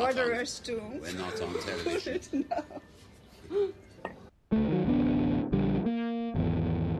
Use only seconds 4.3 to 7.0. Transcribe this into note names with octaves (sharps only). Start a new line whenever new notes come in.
C#2 A3
D#3 F#3
D1 A1 B3 D4
A#1 D3 G3
A#3
G#1 E2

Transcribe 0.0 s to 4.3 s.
order on- us to. We're not on television. no.